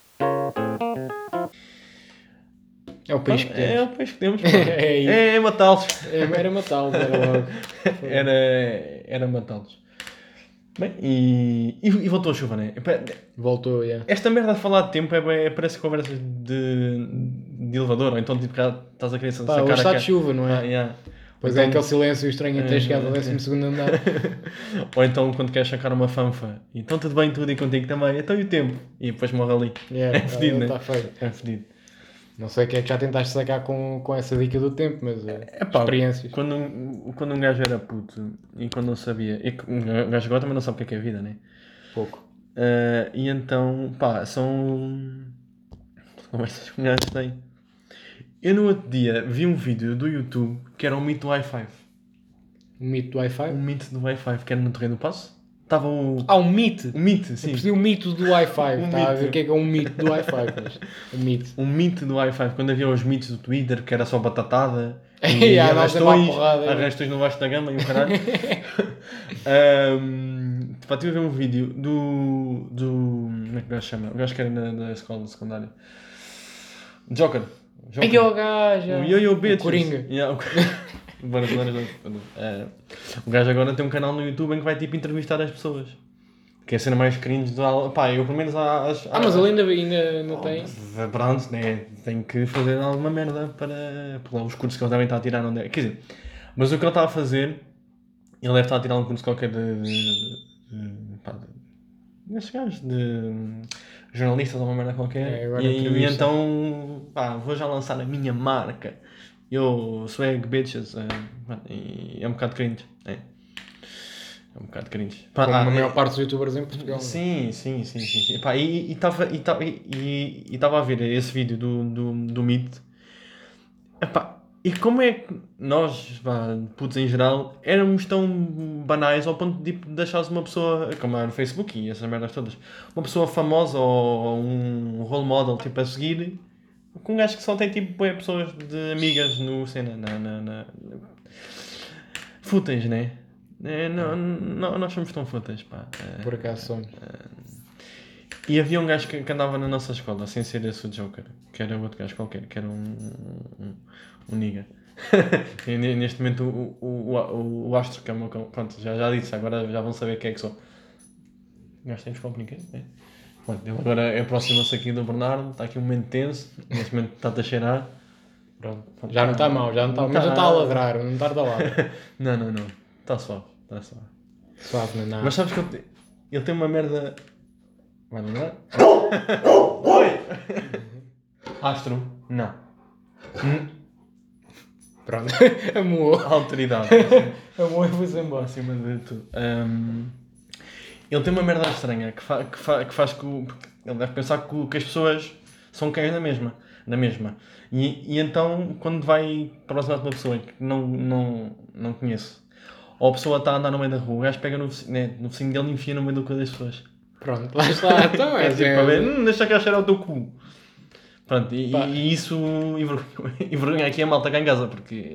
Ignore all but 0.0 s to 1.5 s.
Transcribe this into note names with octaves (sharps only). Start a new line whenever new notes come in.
C#3 F4 A#4 C#5
A2 C4 G#4
A#3
C3
G#4
F3 E4 F4